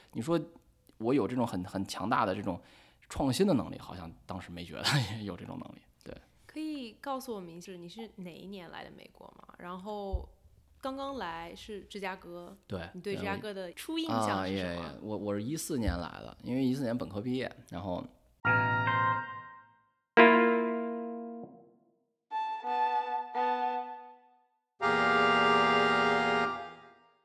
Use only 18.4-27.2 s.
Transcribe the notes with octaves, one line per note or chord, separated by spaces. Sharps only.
A1 B2 G#5 A#5 F6
C5
A#3 E4 F4
A5
B3 A5
B3 A5
E2 A#2 G4 G#4 F5 A#5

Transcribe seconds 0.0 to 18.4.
你说我有这种很很强大的这种创新的能力，好像当时没觉得有这种能力。对，可以告诉我名字，你是哪一年来的美国吗？然后刚刚来是芝加哥，对，你对芝加哥的初印象是什么？我我是一四年来的，因为一四年本科毕业，然后